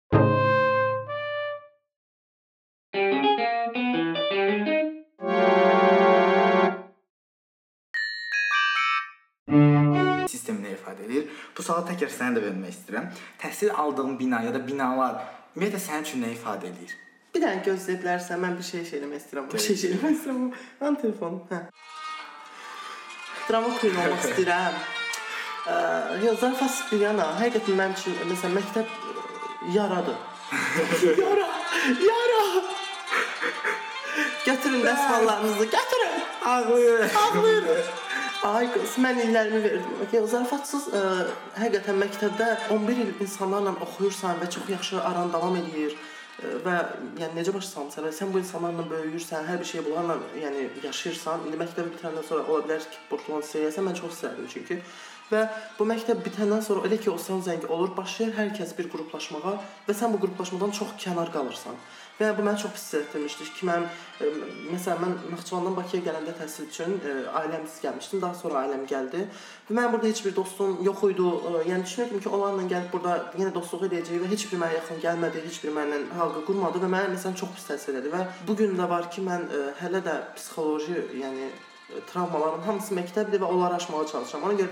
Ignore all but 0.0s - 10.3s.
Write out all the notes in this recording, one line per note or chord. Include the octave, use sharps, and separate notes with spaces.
A2 C#3 D#4 C5
D5
G3
C#3
G#4
A#3
B3
E3
D5
G3
G#3
D#4
F#3 G3 A3 F4 G4 C#5
A6 A#6
G#6 D#7
D6 G6 D7 F#7
E6 C#7 D7 F#7
D3
F#4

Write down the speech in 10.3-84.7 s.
sistemi nə ifadə eləyir. Bu sualı təkrar sənə də vermək istəyirəm. Təhsil aldığın bina ya da binalar ümumiyyətlə sənin üçün nə ifadə eləyir? Bir dənə gözləyə bilərsən, mən bir şey eləmək istəyirəm. Bir şey eləmək istəyirəm. Mənim telefonum. Hə. Drama queen olmaq istəyirəm. Ə, yox, zarafat bir yana, həqiqətən mənim üçün məsələn məktəb ə, yaradır. yara, yara. Götürün dəsmallarınızı, götürün. Ağlayır. Ağlayırım. Ay qız, mən illərimi verdim. Okay, zarafatsız ə, həqiqətən məktəbdə 11 il insanlarla oxuyursan və çox yaxşı aran davam edir ə, və yəni necə başa salmısan? Sən bu insanlarla böyüyürsən, hər bir şey bunlarla yəni yaşayırsan. İndi məktəbi bitirəndən sonra ola bilər ki, Portland seriyəsən. Mən çox istərdim çünki. Və bu məktəb bitəndən sonra elə ki o son zəngi olur, başlayır hər kəs bir qruplaşmağa və sən bu qruplaşmadan çox kənar qalırsan. Və bu məni çox pis hissetdirmişdi ki, mən ə, məsələn mən Naxçıvandan Bakıya gələndə təhsil üçün ə, ailəmsiz gəlmişdim. Daha sonra ailəm gəldi. Və mənim burada heç bir dostum yox idi. Ə, yəni düşünürdüm ki, onlarla gəlib burada yenə dostluq edəcəyik və heç bir mənə yaxın gəlmədi, heç bir mənlə halqa qurmadı və mənə məsələn çox pis təsir elədi və bu gün də var ki, mən ə, hələ də psixoloji, yəni travmaların hamısı məktəbdir və onları aşmağa çalışıram. Ona görə